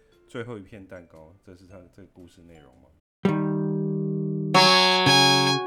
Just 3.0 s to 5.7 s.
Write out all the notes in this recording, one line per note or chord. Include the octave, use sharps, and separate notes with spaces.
D#3 G3
F#3 G#5
C#3 G#5